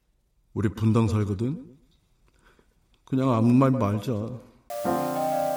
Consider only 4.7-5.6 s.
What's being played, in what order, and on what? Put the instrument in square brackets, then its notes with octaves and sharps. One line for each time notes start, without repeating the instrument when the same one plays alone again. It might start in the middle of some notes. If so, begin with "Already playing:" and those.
Already playing: [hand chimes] D5 F5
[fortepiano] D3 F3 C4 F4
[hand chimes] D#5 G5
D5 F5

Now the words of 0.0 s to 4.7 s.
우리 분당 살거든. 그냥 아무 말 말자.